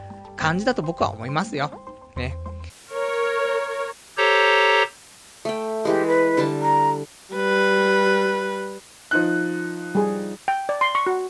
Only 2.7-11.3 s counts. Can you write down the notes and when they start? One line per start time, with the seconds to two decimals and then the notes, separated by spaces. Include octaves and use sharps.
2.93 A#4 C#5
4.17 G4 A4 C5 C#5 A#5
5.45 A3 G5
5.85 E3 G#3 G4
6.07 B4
6.37 D3 G3 A5
6.62 A#5
7.34 G3 B4
9.11 F3 D#4 F#6
9.95 G3 G#4
10.48 G5
10.69 D5
10.81 C6
10.95 C#6
11.06 F#4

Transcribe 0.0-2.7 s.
感じだと僕は思いますよ。ね。